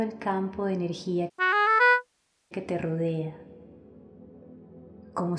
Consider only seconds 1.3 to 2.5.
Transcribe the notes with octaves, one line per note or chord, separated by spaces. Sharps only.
F#4
G#4
A4
B4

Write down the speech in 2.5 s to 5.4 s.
que te rodea, como